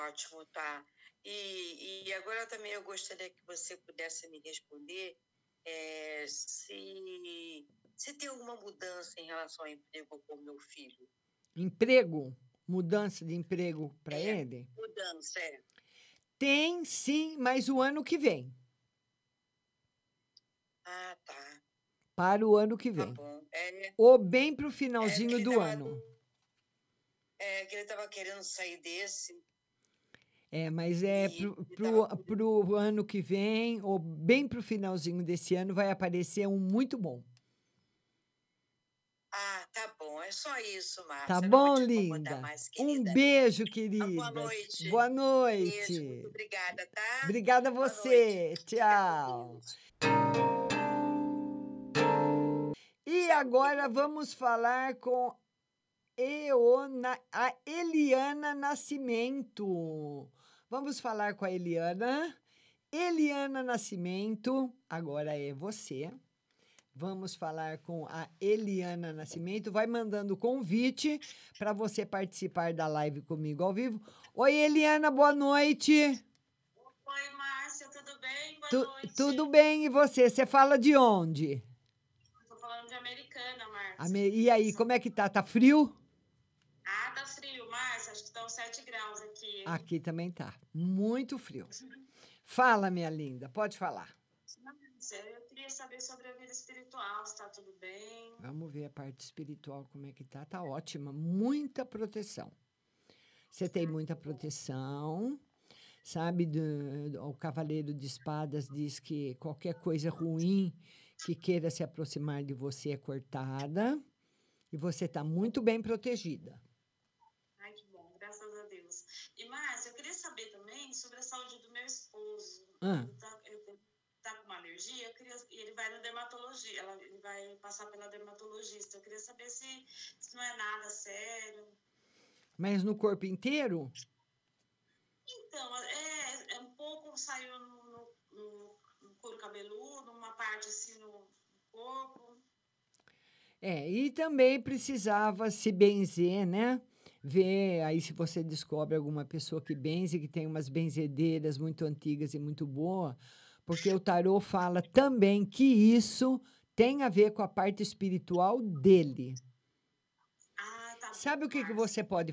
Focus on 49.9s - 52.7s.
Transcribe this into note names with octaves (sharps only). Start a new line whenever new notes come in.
A#2 C#3 G3 D#4
A#3 C4
C3 G#3 D4 G5
D3 G3 G#3 A#3 C4 D4